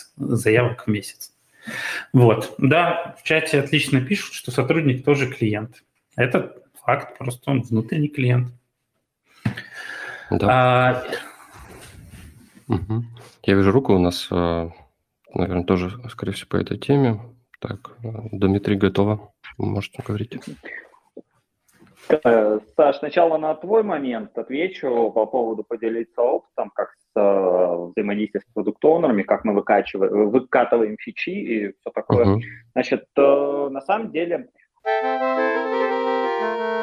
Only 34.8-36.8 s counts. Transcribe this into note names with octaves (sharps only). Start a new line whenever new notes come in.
A4 E5 G5
C4 E5 G5
C4 C5 E5
E4 A4 C5
C4 A#4
A4
G4 A#4
A4 C5
C4 A#4
G4
F4
A3
A3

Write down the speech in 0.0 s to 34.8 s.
заявок в месяц. Вот. Да, в чате отлично пишут, что сотрудник тоже клиент. Это факт, просто он внутренний клиент. Да. А... Угу. Я вижу руку у нас а, наверное, тоже, скорее всего, по этой теме. Так, Дмитрий, готово. Можете говорить. Э, Саш, сначала на твой момент отвечу по поводу поделиться опытом, как с э, взаимодействием с продукт как мы выкачиваем, выкатываем фичи и все такое. Uh-huh. Значит, э, на самом деле